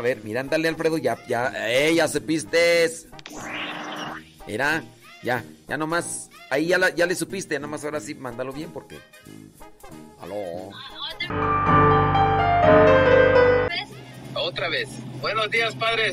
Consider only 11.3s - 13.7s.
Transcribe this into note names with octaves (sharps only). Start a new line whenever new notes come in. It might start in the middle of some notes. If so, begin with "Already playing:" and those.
Already playing: G1 F2 D3 D#6
D6
G1 F2 D3 D6
G5
G5
F5
G1 F2 D3 D#5
C5
B4
C5
B4